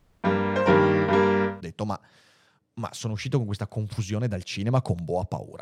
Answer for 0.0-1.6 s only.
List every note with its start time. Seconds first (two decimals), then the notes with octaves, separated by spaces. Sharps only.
0.24 G2 G3 A#3
0.56 C5
0.66 G2 D#3 G3 A#3 A#4
1.08 G2 G3 A#3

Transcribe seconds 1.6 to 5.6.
detto, ma... Ma sono uscito con questa confusione dal cinema con Boa Paura.